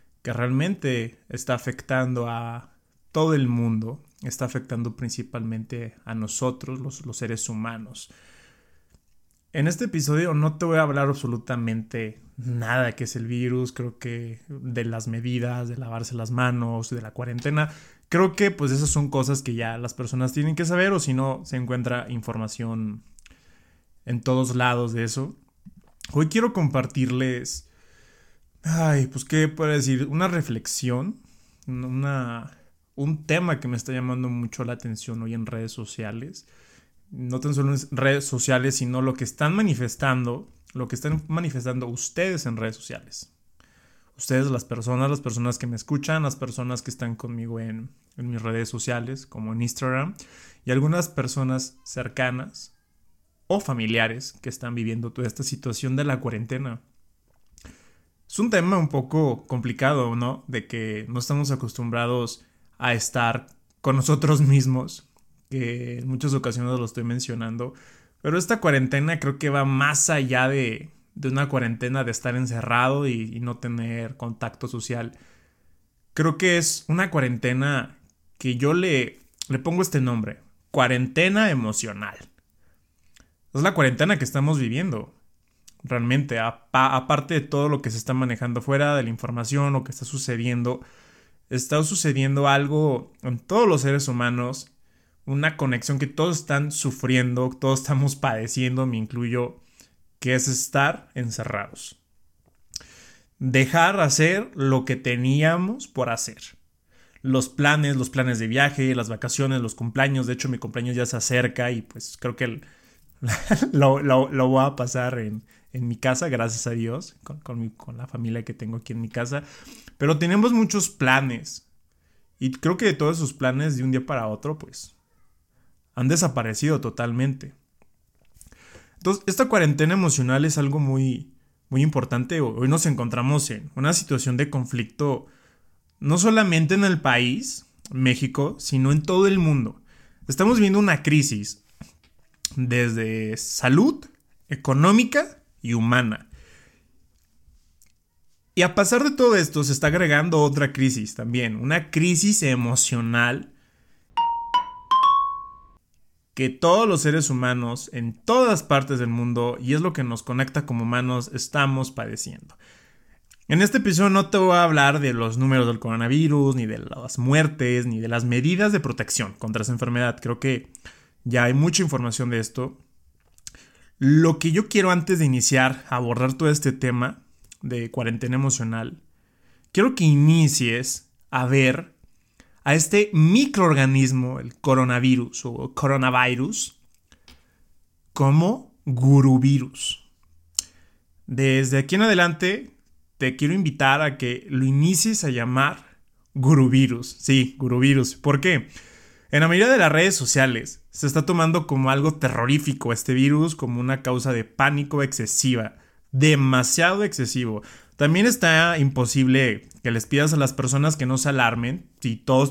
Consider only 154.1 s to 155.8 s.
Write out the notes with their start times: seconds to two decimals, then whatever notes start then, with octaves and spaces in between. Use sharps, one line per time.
154.17 A#5
154.54 B5
154.91 C6
155.03 C#6